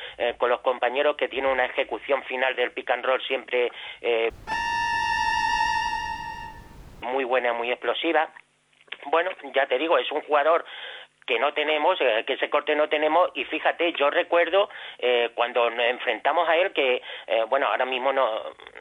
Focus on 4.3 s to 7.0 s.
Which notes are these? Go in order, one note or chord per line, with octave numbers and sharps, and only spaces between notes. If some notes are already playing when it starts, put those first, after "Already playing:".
A5 A#5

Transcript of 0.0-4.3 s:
eh, con los compañeros, que tiene una ejecución final del pick and roll siempre eh,